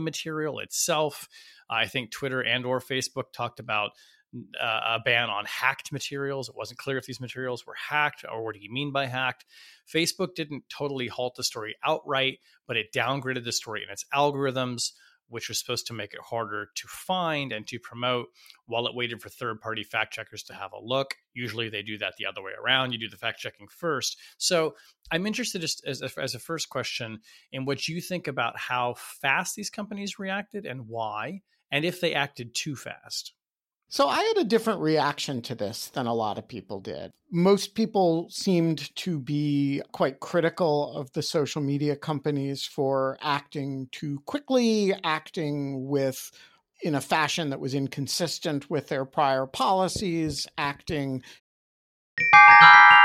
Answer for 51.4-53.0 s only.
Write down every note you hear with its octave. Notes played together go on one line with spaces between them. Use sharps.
A#6 D7
G#5 D6 G6 C7
A#5 G#6 A#6
B5 D6 E6 F6 G6 G7
B6
F7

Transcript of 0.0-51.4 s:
material itself. I think Twitter and or Facebook talked about uh, a ban on hacked materials. It wasn't clear if these materials were hacked or what do you mean by hacked. Facebook didn't totally halt the story outright, but it downgraded the story in its algorithms, which was supposed to make it harder to find and to promote while it waited for third party fact checkers to have a look. Usually they do that the other way around. You do the fact checking first. So I'm interested just as a, as a first question in what you think about how fast these companies reacted and why, and if they acted too fast. So I had a different reaction to this than a lot of people did. Most people seemed to be quite critical of the social media companies for acting too quickly, acting with in a fashion that was inconsistent with their prior policies, acting